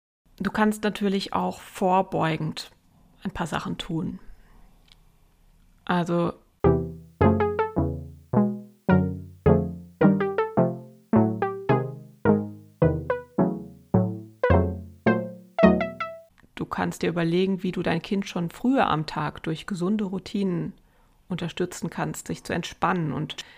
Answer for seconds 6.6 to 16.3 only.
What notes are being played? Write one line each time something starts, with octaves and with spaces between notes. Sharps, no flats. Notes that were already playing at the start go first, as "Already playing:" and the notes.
E2 C3 E3 G4
F#2 C#3 F3 A3 G#4
G#4
A4
E2 C#3 E3
B2 G#3
F#2 D3 F#3 A#4
F2 D3 F3 A3 G#4
G2 D#3 G3 A#4
G4
A4
C3 F3 A3
A2 F#3 A3
G4
C3 D#3 G#3 G#4
G#2 D#3 G#3 A#4
E2 C3 D#3 B4
B4
E2 C#3 F#3 A3
A2 F#3 A3
B4
F2 C#3 F#3 A3 C5
A#2 F#3 A3 C5
E5
E2 B2 F#3 A3 D#5
E5
E5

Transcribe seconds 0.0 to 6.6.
Du kannst natürlich auch vorbeugend ein paar Sachen tun. Also